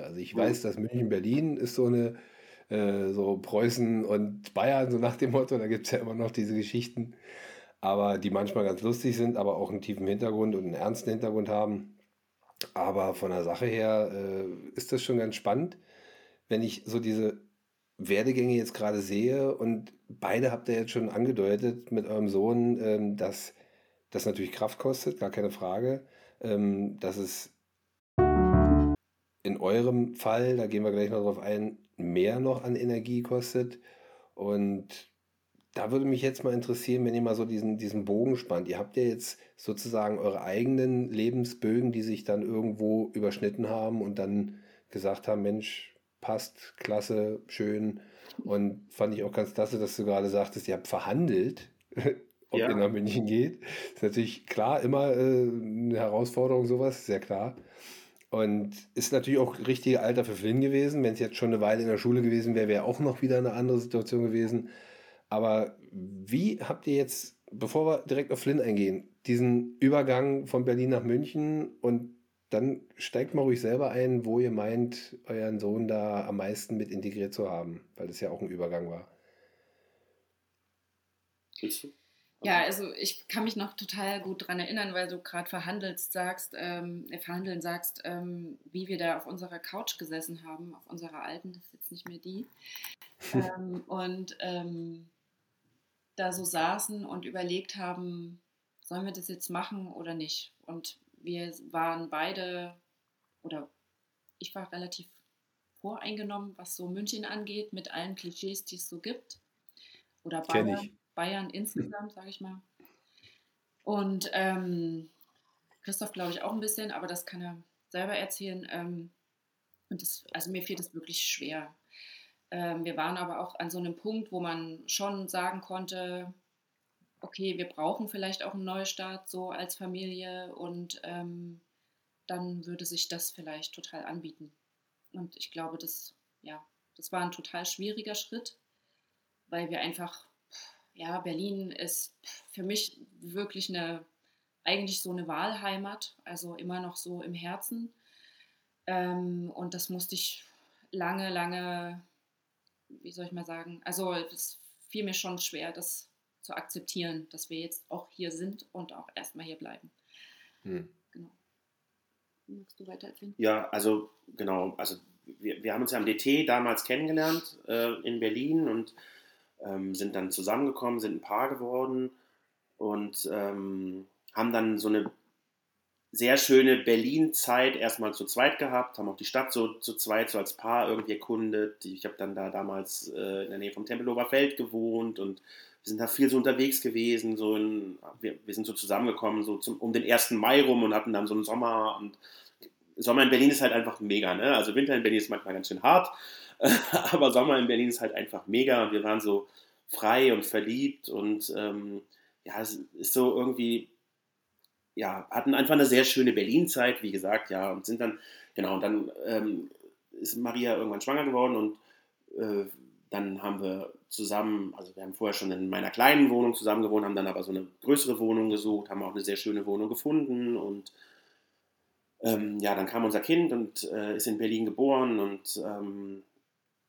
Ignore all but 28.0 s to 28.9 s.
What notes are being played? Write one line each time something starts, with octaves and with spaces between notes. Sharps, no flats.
D2 F#4
F#3
D2
D3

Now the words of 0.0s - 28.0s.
Also ich weiß, dass München-Berlin ist so eine, äh, so Preußen und Bayern, so nach dem Motto, da gibt es ja immer noch diese Geschichten aber die manchmal ganz lustig sind, aber auch einen tiefen Hintergrund und einen ernsten Hintergrund haben. Aber von der Sache her äh, ist das schon ganz spannend, wenn ich so diese Werdegänge jetzt gerade sehe und beide habt ihr jetzt schon angedeutet mit eurem Sohn, ähm, dass das natürlich Kraft kostet, gar keine Frage, ähm, dass es